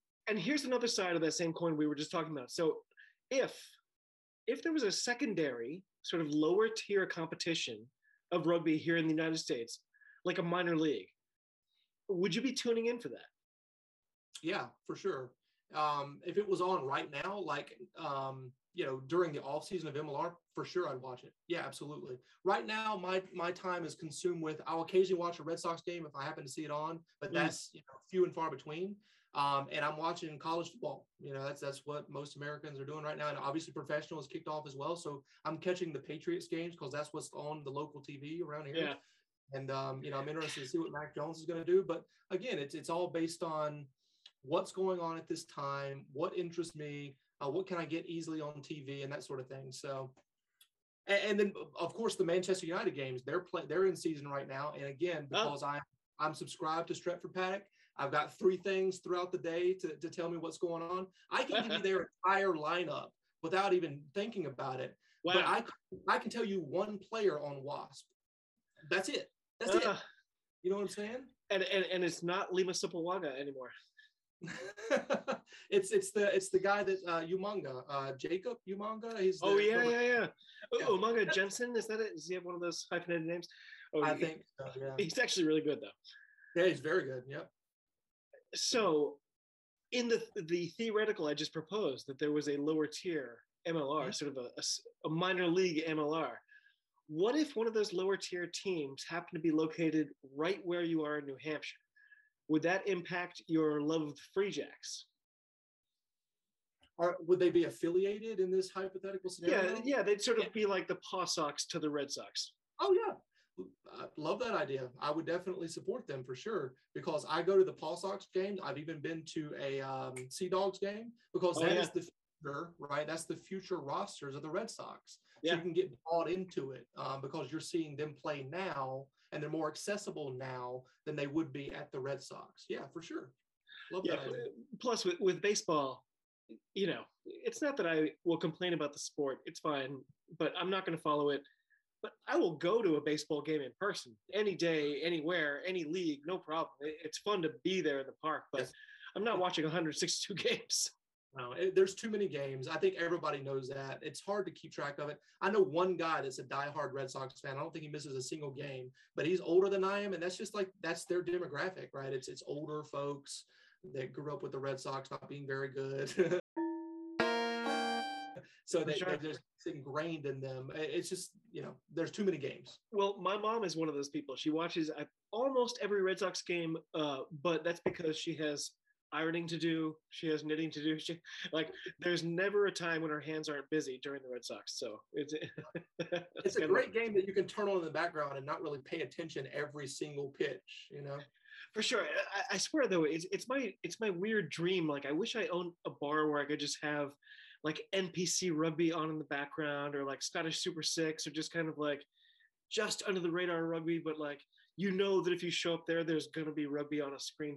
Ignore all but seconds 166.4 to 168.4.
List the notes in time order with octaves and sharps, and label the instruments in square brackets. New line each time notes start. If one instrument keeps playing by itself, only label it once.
[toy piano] E4 D#5
[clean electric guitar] A#3 [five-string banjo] F4 C5 E5 [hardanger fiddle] A#4
[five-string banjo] E3 C#4 [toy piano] D4 C#5 D#5 [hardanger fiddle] G5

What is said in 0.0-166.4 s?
and here's another side of that same coin we were just talking about. So if if there was a secondary sort of lower tier competition of rugby here in the United States, like a minor league, would you be tuning in for that? Yeah, for sure. Um, if it was on right now, like um, you know, during the off season of MLR, for sure I'd watch it. Yeah, absolutely. Right now, my my time is consumed with. I'll occasionally watch a Red Sox game if I happen to see it on, but mm. that's you know few and far between. Um, and I'm watching college football. You know, that's that's what most Americans are doing right now. And obviously, professional is kicked off as well. So I'm catching the Patriots games because that's what's on the local TV around here. Yeah. And um, you know, I'm interested to see what Mac Jones is going to do. But again, it's it's all based on what's going on at this time, what interests me, uh, what can I get easily on TV, and that sort of thing. So, and, and then of course the Manchester United games, they're play, they're in season right now, and again Oh. because I'm I'm subscribed to Stretford Paddock. I've got three things throughout the day to, to tell me what's going on. I can give you their entire lineup without even thinking about it. But I, I can tell you one player on Wasp. That's it. That's it. Ah, You know what I'm saying? and, and and it's not Lima Sopoaga anymore. it's it's the it's the guy that uh Umaga, uh Jacob Umaga. He's Oh yeah, yeah, yeah. Yeah. Oh, Umaga Jensen, is that it? Does he have one of those hyphenated names? Oh, I he- think so, yeah. he's actually really good though. Yeah, he's very good. Yep. So, in the the theoretical, I just proposed that there was a lower tier MLR, Mm-hmm. sort of a a minor league MLR. What if one of those lower tier teams happened to be located right where you are in New Hampshire? Would that impact your love of the Free Jacks? Are, would they be affiliated in this hypothetical scenario? Yeah, yeah, they'd sort of Yeah. be like the Paw Sox to the Red Sox. Oh yeah. I love that idea. I would definitely support them for sure because I go to the Paw Sox games. I've even been to a um, Sea Dogs game because Oh, that is yeah. the future, right? That's the future rosters of the Red Sox. So Yeah. you can get bought into it um, because you're seeing them play now and they're more accessible now than they would be at the Red Sox. Yeah, for sure. Love Yeah. that. Uh, plus, with, with baseball, you know, it's not that I will complain about the sport. It's fine, but I'm not going to follow it. But I will go to a baseball game in person any day, anywhere, any league, no problem. It's fun to be there in the park, but Yes. I'm not watching 162 games. No, it, there's too many games. I think everybody knows that. It's hard to keep track of it. I know one guy that's a diehard Red Sox fan. I don't think he misses a single game, but he's older than I am, and that's just like that's their demographic, right? It's it's older folks that grew up with the Red Sox not being very good,